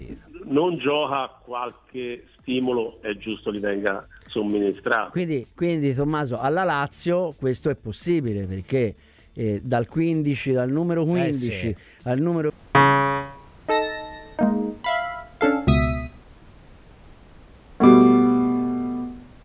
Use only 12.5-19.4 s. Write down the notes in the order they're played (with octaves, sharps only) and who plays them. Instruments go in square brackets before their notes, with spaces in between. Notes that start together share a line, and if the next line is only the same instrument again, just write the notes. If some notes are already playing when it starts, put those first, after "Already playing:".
[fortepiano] C#3
[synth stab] D#4 A4 A5 A#6
G#3 A#3 D#4
E5 F5 B5
C#4 D4 A4 F5
C#2 B2 E5 D#6 B6
[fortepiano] B2 G3 A3 [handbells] B3 D6